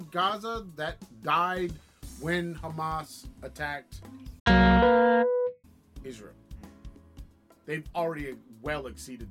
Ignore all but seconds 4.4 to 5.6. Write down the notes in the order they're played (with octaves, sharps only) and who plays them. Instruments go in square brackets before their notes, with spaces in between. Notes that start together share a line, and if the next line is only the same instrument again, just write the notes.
[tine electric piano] C2 F#3 [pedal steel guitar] A#3
[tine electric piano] B4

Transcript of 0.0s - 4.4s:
Gaza that died when Hamas attacked